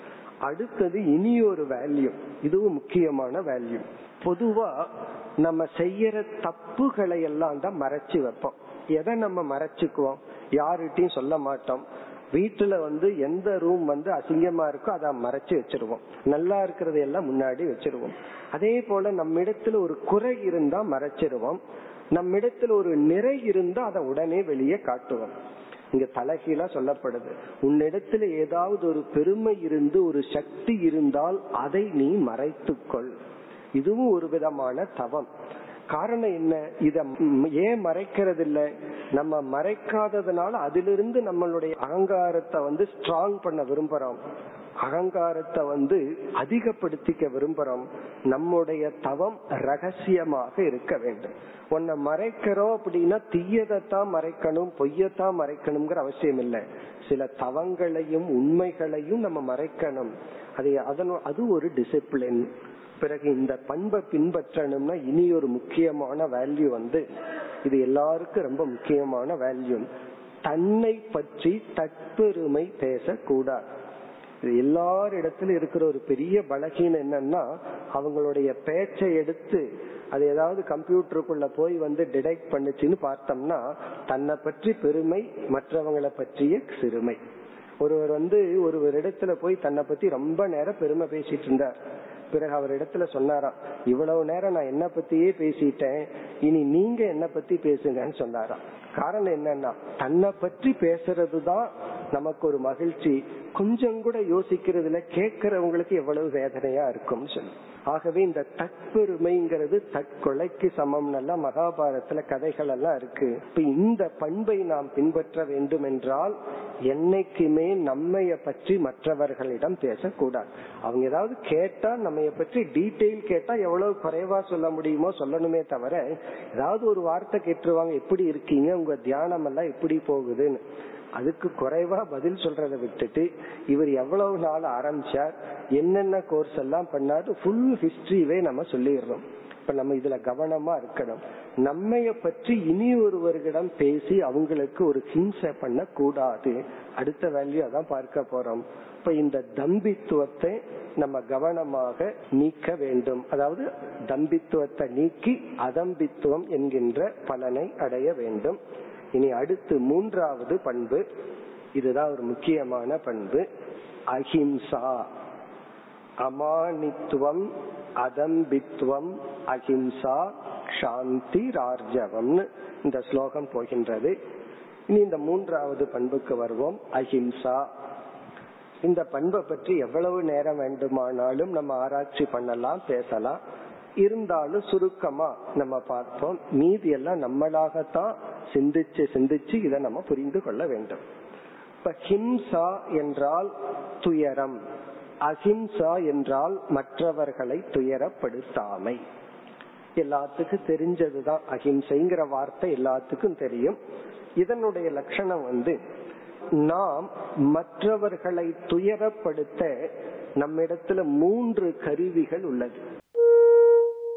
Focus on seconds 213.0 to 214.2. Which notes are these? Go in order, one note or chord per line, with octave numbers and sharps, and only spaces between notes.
A#4